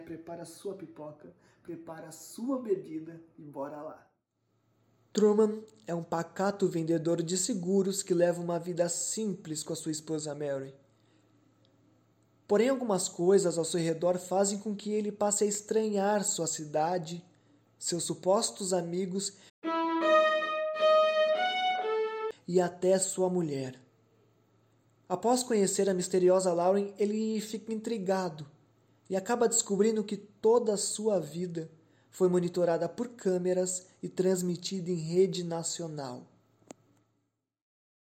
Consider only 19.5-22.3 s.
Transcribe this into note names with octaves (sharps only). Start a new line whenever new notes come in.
E4
D#5
D#5
F#5
A4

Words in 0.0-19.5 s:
Prepara sua pipoca, prepara sua bebida e bora lá. Truman é um pacato vendedor de seguros que leva uma vida simples com a sua esposa Mary. Porém, algumas coisas ao seu redor fazem com que ele passe a estranhar sua cidade, seus supostos amigos